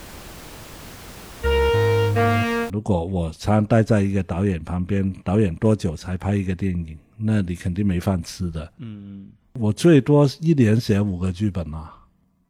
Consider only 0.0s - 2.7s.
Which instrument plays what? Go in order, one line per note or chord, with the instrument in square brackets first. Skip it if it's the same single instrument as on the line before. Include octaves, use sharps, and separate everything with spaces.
[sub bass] C#2 [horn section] A#4
[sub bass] G#2
[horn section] A#3